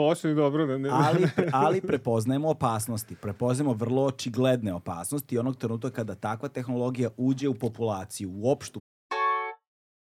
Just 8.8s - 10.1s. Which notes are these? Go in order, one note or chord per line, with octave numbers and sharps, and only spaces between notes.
F#4 A4 C#5 G#5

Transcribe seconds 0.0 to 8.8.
loše ni dobro. Ne, ne, ali, ali prepoznajemo opasnosti. Prepoznajemo vrlo očigledne opasnosti i onog trenutka kada takva tehnologija uđe u populaciju, u opštu